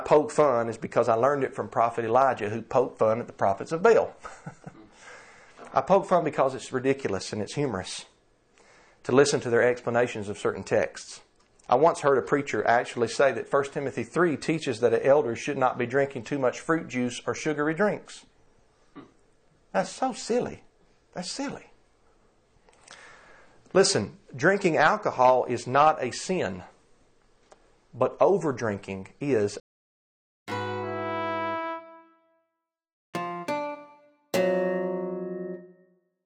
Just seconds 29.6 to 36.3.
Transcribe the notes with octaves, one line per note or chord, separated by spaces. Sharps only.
G#2 F#4 B4
E4
F3
D4
F2 F#3